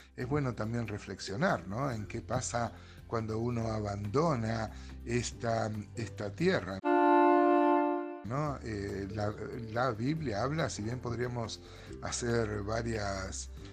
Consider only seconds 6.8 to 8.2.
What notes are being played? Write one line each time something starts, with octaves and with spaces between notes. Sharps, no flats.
D4 F4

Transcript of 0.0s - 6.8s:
es bueno también reflexionar ¿no? en qué pasa cuando uno abandona esta, esta tierra.